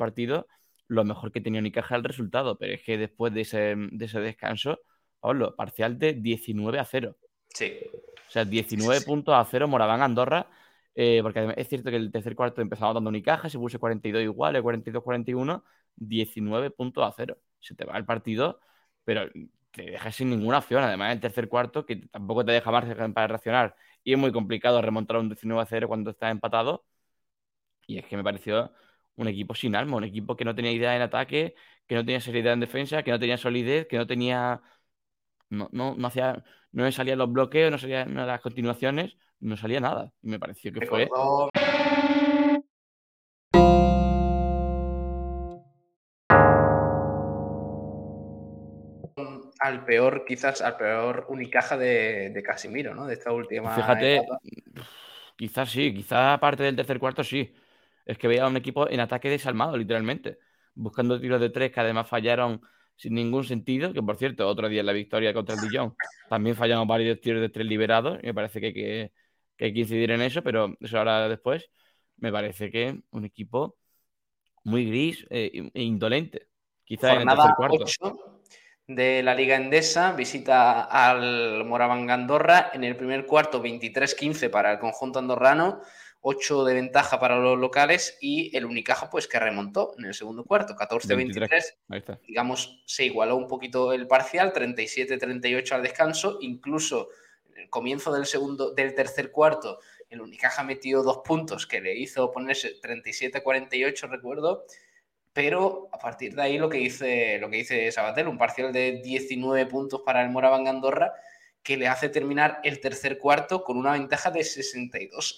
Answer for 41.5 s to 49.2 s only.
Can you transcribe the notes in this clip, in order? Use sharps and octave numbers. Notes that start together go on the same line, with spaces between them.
C#4 D4
C2 E3 F3 G3 F4
D#2 G#2 D3 G#3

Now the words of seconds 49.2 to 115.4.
Al peor, quizás, al peor Unicaja de, Casimiro, ¿no? De esta última. Fíjate, quizás sí, quizás aparte del tercer cuarto sí. Es que veía un equipo en ataque desalmado, literalmente. Buscando tiros de tres que además fallaron sin ningún sentido. Que por cierto, otro día en la victoria contra el Dijon también fallamos varios tiros de tres liberados. Y me parece que hay que, que, hay que incidir en eso, pero eso ahora después. Me parece que un equipo muy gris eh, e indolente. Quizá en el tercer cuarto. de la Liga Endesa, visita al Moraván Andorra. En el primer cuarto, 23-15 para el conjunto andorrano, 8 de ventaja para los locales y el Unicaja, pues que remontó en el segundo cuarto, 14-23. Digamos, se igualó un poquito el parcial, 37-38 al descanso. Incluso en el comienzo del, segundo, del tercer cuarto, el Unicaja metió dos puntos que le hizo ponerse 37-48, recuerdo. Pero a partir de ahí lo que dice, lo que dice Sabatel, un parcial de 19 puntos para el Moraván Andorra, que le hace terminar el tercer cuarto con una ventaja de 62